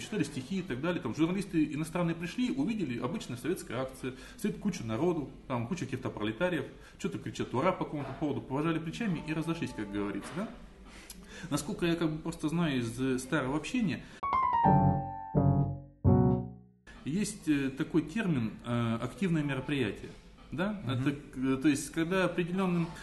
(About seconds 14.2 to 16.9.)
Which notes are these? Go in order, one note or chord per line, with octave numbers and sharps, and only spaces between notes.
C#6
C6
B5
A#5
G1 F#2 C#3 G5 A5
G1 F#2 C#3
C#2 B2 F#3